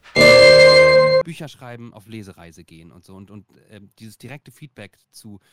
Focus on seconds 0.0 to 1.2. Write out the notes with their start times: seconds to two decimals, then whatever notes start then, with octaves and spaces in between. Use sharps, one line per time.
0.17 D#2 C5 D5 C7